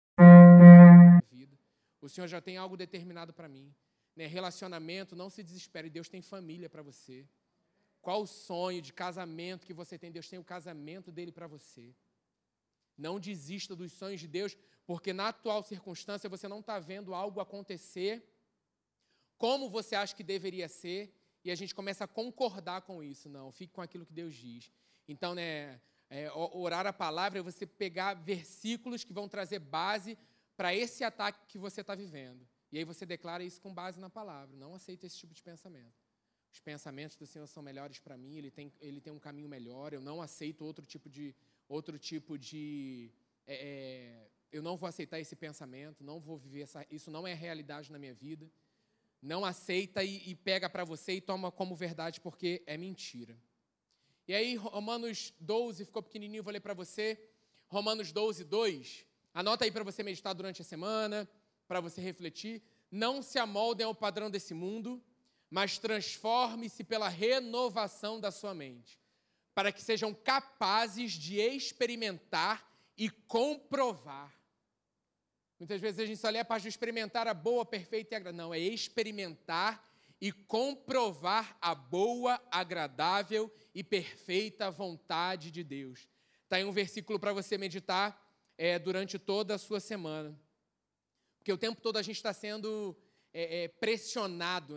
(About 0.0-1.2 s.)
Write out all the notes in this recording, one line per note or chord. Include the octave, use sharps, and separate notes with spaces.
F3
F3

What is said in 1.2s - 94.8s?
vida. O Senhor já tem algo determinado para mim. Né? Relacionamento, não se desespere, Deus tem família para você. Qual o sonho de casamento que você tem? Deus tem o casamento dele para você. Não desista dos sonhos de Deus, porque na atual circunstância você não está vendo algo acontecer como você acha que deveria ser, e a gente começa a concordar com isso. Não, fique com aquilo que Deus diz. Então, né, é, orar a palavra é você pegar versículos que vão trazer base para esse ataque que você está vivendo. E aí você declara isso com base na palavra. Não aceita esse tipo de pensamento. Os pensamentos do Senhor são melhores para mim, ele tem, ele tem um caminho melhor, eu não aceito outro tipo de. Outro tipo de é, é, eu não vou aceitar esse pensamento, não vou viver essa. Isso não é realidade na minha vida não aceita e, e pega para você e toma como verdade porque é mentira. E aí, Romanos 12, ficou pequenininho, vou ler para você. Romanos 12, 2. Anota aí para você meditar durante a semana, para você refletir. Não se amoldem ao padrão desse mundo, mas transforme-se pela renovação da sua mente, para que sejam capazes de experimentar e comprovar Muitas vezes a gente só lê a parte de experimentar a boa, perfeita e agradável. Não, é experimentar e comprovar a boa, agradável e perfeita vontade de Deus. Está aí um versículo para você meditar é, durante toda a sua semana. Porque o tempo todo a gente está sendo é, é, pressionado,